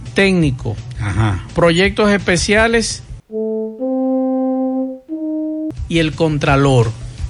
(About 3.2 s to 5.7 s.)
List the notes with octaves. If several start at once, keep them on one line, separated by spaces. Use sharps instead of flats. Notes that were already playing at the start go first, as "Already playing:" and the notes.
A3
C4
D#4